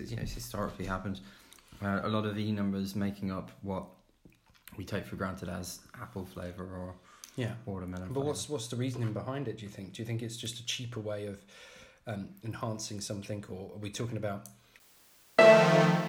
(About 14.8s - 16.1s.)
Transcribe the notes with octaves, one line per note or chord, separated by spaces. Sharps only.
D#3 F3 A3 E5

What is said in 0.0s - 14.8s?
It's, you know, it's historically happened. Uh, a lot of E numbers making up what we take for granted as apple flavour or Yeah. watermelon. But flavour. what's what's the reasoning behind it? Do you think? Do you think it's just a cheaper way of um, enhancing something, or are we talking about,